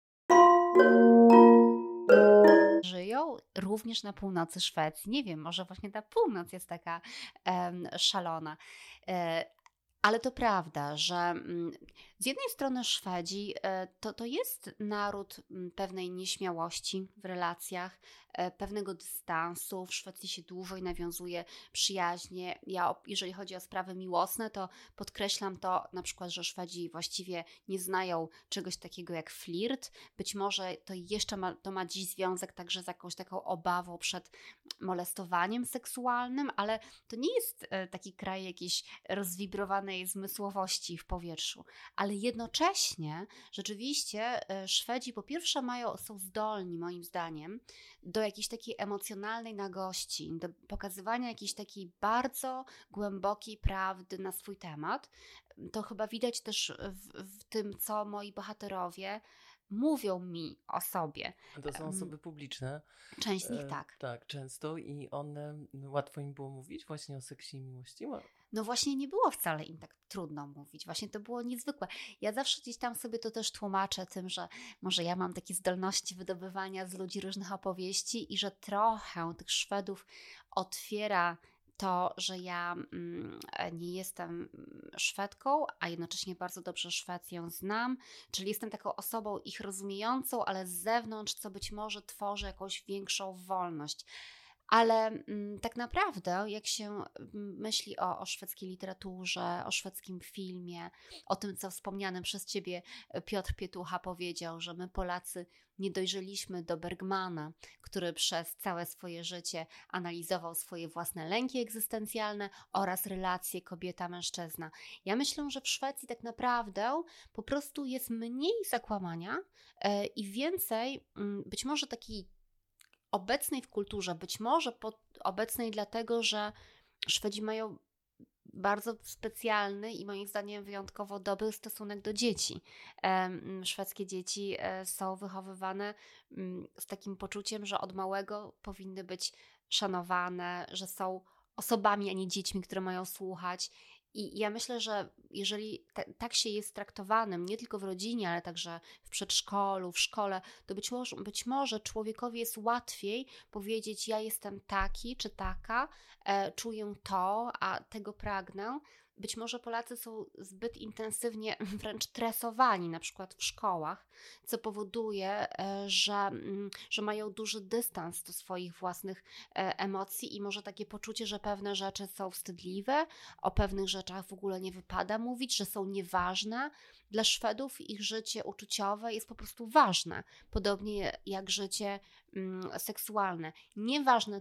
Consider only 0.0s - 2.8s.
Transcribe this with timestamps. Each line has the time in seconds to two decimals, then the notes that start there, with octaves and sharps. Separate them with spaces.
0.30 F4 F5 C6
0.75 A#3 F#4 C#5
1.30 F4 A#5
2.09 G#3 B4 C#5
2.44 E4 D5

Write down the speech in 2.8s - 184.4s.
żyją, również na północy Szwecji. Nie wiem, może właśnie ta północ jest taka um, szalona. E, Ale to prawda, że mm, z jednej strony Szwedzi e, to, to jest naród mm, pewnej nieśmiałości w relacjach, e, pewnego dystansu. W Szwecji się dłużej nawiązuje przyjaźnie. Ja, jeżeli chodzi o sprawy miłosne, to podkreślam to na przykład, że Szwedzi właściwie nie znają czegoś takiego jak flirt. Być może to jeszcze ma, to ma dziś związek także z jakąś taką obawą przed molestowaniem seksualnym, ale to nie jest e, taki kraj jakiś rozwibrowany zmysłowości w powietrzu, ale jednocześnie rzeczywiście e, Szwedzi po pierwsze mają, są zdolni moim zdaniem do jakiejś takiej emocjonalnej nagości, do pokazywania jakiejś takiej bardzo głębokiej prawdy na swój temat. To chyba widać też w, w tym, co moi bohaterowie mówią mi o sobie. To są osoby publiczne. Część z nich tak. E, tak, często i one, łatwo im było mówić właśnie o seksie i miłości? No właśnie nie było wcale im tak trudno mówić, właśnie to było niezwykłe. Ja zawsze gdzieś tam sobie to też tłumaczę tym, że może ja mam takie zdolności wydobywania z ludzi różnych opowieści i że trochę tych Szwedów otwiera to, że ja mm, nie jestem Szwedką, a jednocześnie bardzo dobrze Szwecję znam, czyli jestem taką osobą ich rozumiejącą, ale z zewnątrz, co być może tworzy jakąś większą wolność. Ale mm, tak naprawdę, jak się mm, myśli o, o szwedzkiej literaturze, o szwedzkim filmie, o tym, co wspomniany przez ciebie e, Piotr Pietucha powiedział, że my Polacy nie dojrzeliśmy do Bergmana, który przez całe swoje życie analizował swoje własne lęki egzystencjalne oraz relacje kobieta-mężczyzna. Ja myślę, że w Szwecji tak naprawdę po prostu jest mniej zakłamania e, i więcej, mm, być może takiej obecnej w kulturze, być może obecnej dlatego, że Szwedzi mają bardzo specjalny i moim zdaniem wyjątkowo dobry stosunek do dzieci. Szwedzkie dzieci e, są wychowywane mm, z takim poczuciem, że od małego powinny być szanowane, że są osobami, a nie dziećmi, które mają słuchać i ja myślę, że jeżeli tak się jest traktowanym, nie tylko w rodzinie, ale także w przedszkolu, w szkole, to być może, być może człowiekowi jest łatwiej powiedzieć: Ja jestem taki czy taka, e, czuję to, a tego pragnę, być może Polacy są zbyt intensywnie wręcz tresowani, na przykład w szkołach, co powoduje, e, że, mm, że mają duży dystans do swoich własnych e, emocji i może takie poczucie, że pewne rzeczy są wstydliwe, o pewnych rzeczach w ogóle nie wypada mówić, że są nieważne. Dla Szwedów ich życie uczuciowe jest po prostu ważne, podobnie jak życie mm, seksualne. Nieważne